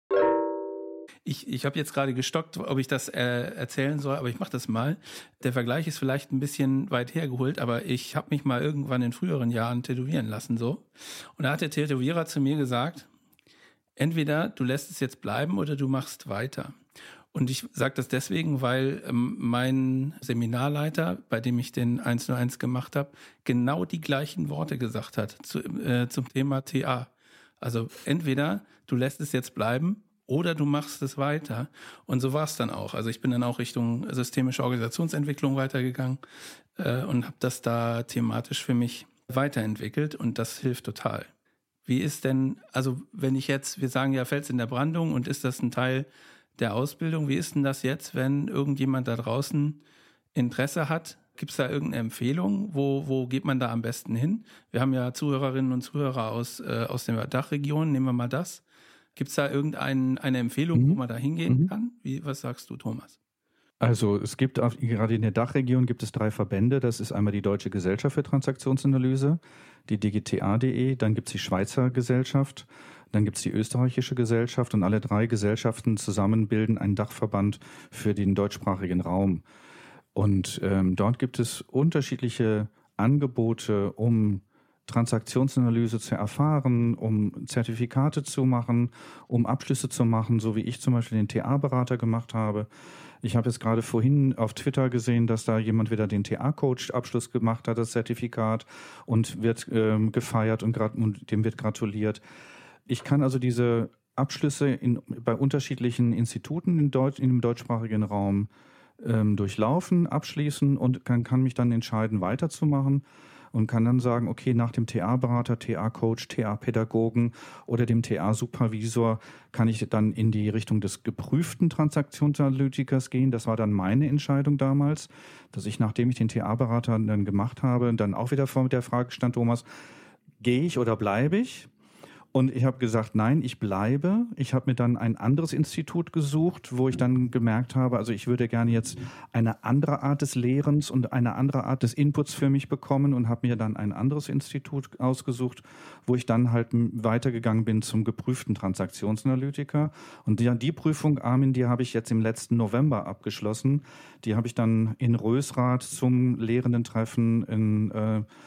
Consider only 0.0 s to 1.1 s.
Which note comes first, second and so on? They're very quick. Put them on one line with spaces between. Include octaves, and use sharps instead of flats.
G4 B4 D5 A#4 E4